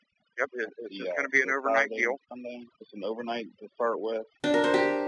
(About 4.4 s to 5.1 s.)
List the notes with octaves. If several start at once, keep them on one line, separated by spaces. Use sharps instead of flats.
D4
A#4
C5
G4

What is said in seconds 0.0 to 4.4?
Yep. It, it's Yeah, just going to be an overnight Saturday deal. Sunday. It's an overnight to start with.